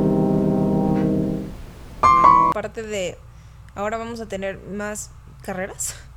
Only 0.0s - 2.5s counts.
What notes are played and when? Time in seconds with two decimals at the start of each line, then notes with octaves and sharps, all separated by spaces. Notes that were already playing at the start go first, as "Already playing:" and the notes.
Already playing: E2 C3 D#3 G3
2.03 G#1 G#2 E3 C6 D6
2.24 B5 C#6